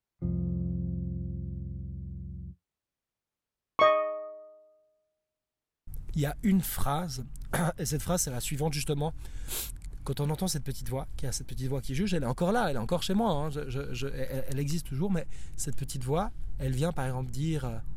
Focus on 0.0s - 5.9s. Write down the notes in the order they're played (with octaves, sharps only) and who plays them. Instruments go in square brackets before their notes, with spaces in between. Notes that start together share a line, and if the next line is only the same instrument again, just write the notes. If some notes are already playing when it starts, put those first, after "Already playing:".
[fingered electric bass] C2 F2 F3
[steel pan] D#5 C#6